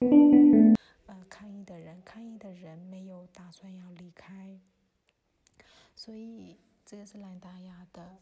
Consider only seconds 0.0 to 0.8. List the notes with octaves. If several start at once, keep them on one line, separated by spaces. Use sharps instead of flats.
B3
D4
B3
A3